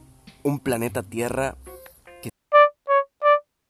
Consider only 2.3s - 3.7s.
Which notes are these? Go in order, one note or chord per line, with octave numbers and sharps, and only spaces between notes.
D5
C#5
D5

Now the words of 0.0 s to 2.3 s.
un planeta Tierra que